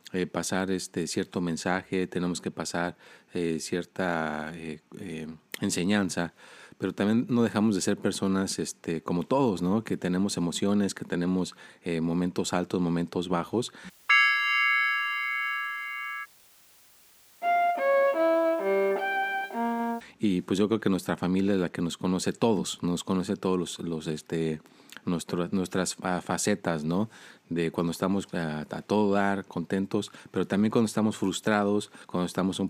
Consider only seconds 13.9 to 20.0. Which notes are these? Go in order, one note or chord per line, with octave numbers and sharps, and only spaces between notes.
D6 E6 G#6 C7 C#7 F7
F5
C#5
E4
G3
G5
A#3